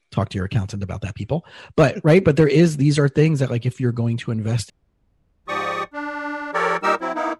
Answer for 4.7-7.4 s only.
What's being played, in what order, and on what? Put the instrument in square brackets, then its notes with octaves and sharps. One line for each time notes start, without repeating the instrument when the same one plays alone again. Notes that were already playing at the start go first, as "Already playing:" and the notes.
[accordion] G#2 F3 G4 D5 C#6 D#6
D4
F3 G4 A4 A#4 C#5 D5
A#2 G3 D#4 G4 A#4 E6
F#3 C4 E4
A#3 B3 D#4 E4